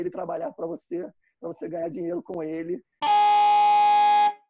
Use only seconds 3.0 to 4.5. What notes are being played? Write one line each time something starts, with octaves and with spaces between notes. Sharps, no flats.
D4 G#4